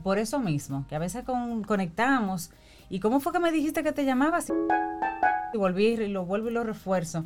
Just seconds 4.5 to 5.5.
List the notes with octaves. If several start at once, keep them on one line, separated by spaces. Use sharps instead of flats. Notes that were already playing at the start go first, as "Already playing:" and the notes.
Already playing: E4 G#4 C#5
F#5 G#5
G5 A5
F#5 G#5